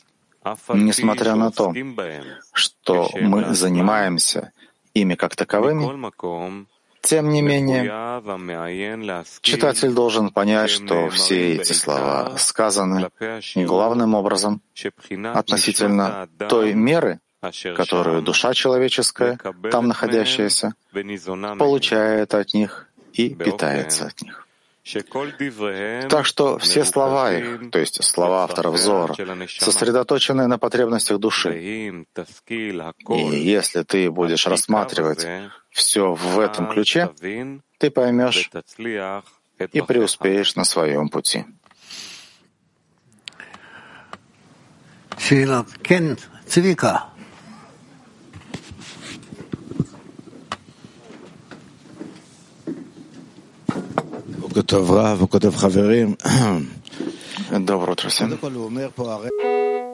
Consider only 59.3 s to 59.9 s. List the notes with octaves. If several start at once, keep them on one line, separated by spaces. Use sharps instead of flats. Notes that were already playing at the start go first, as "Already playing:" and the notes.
Already playing: G#4
B3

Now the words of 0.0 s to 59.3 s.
Несмотря на то, что мы занимаемся ими как таковыми, тем не менее, читатель должен понять, что все эти слова сказаны главным образом относительно той меры, которую душа человеческая, там находящаяся, получает от них и питается от них. Так что все слова их, то есть слова авторов Зора, сосредоточены на потребностях души. И если ты будешь рассматривать все в этом ключе, ты поймешь и преуспеешь на своем пути. Цвика. בוקר טוב רב, בוקר טוב חברים. Доброе утро всем.